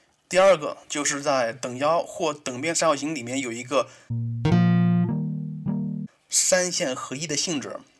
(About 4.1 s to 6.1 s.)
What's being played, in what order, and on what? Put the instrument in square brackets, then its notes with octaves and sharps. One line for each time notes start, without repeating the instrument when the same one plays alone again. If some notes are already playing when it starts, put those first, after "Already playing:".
Already playing: [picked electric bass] A#2 A#3
[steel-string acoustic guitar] D#3
[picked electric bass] A#2 A#3 [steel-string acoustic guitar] F3
[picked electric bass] D#3 G3 A#3
D#3 G3 A#3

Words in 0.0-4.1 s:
第二个就是在等腰或等边三角形里面有一个